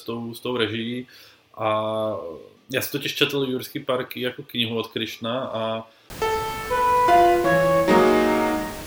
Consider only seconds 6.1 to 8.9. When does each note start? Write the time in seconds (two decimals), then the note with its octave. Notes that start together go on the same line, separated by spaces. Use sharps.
6.22 A4
6.70 B4
7.08 F4 B4 F5
7.44 E3 C#5
7.88 F#3 G#3 A#3 D#4